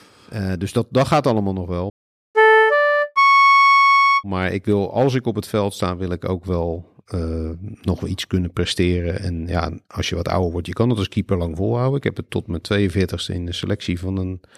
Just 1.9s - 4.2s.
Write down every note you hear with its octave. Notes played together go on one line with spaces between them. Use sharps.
A4
D5
C#6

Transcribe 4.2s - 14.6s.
Maar ik wil, als ik op het veld sta, wil ik ook wel eh, nog wel iets kunnen presteren. En ja, als je wat ouder wordt, je kan het als keeper lang volhouden. Ik heb het tot mijn 42ste in de selectie van een